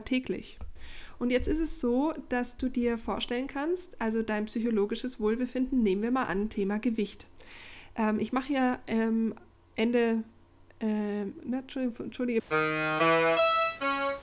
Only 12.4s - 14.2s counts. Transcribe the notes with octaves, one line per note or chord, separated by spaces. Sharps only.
D#3
E3
E5
C#4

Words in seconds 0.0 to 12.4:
täglich. Und jetzt ist es so, dass du dir vorstellen kannst, also dein psychologisches Wohlbefinden, nehmen wir mal an, Thema Gewicht. Ähm, ich mache ja ähm, Ende, äh, Entschuldige,